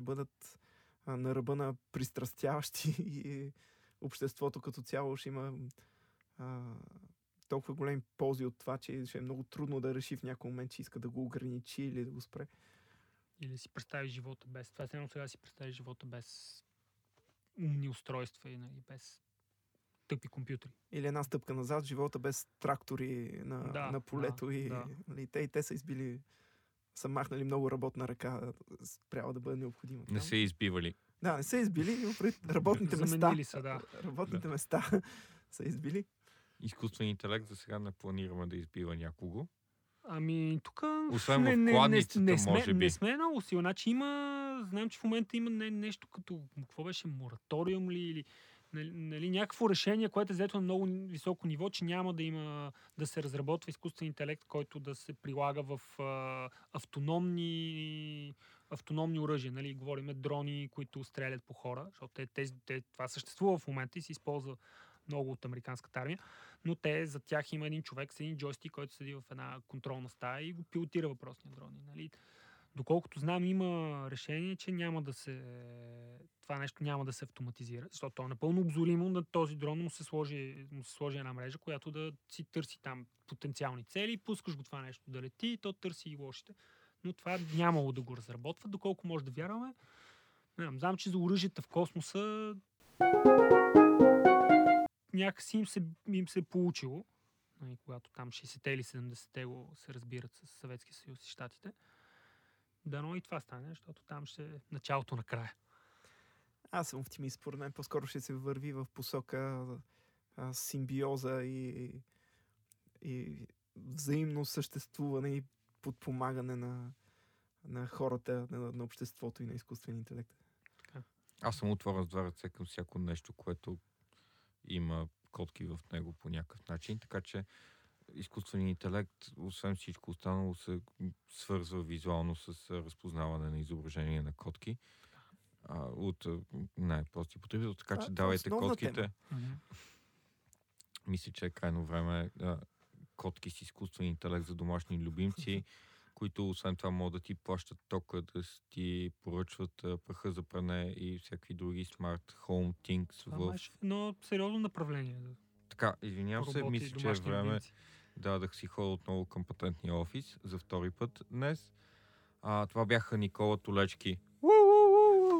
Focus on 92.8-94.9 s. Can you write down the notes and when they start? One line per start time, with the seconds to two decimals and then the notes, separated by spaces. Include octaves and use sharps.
93.00 F4 F#5
93.13 G#4
93.25 C4 G#4
93.38 A#4
93.51 F#4 A#4
93.75 D#4 G#4
94.00 C4 A#4
94.25 F#4 F#5
94.41 F#5
94.49 D#4 F5
94.66 F5